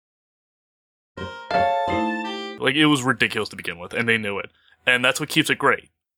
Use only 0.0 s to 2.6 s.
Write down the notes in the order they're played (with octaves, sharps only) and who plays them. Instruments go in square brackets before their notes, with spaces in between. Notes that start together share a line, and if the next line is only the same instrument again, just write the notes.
[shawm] A#4 [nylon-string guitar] C5
[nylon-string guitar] A4 C#5 [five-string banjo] F5 [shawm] A5
[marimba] A3 D#4 E4 [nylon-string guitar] C5
[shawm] G4